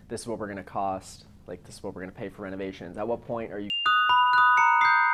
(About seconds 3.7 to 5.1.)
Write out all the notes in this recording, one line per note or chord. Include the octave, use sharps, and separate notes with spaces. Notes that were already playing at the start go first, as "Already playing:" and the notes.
Already playing: F7
D#6 F#6
B5
D#6 F#6
A#5 C#7
D#6 G6 C7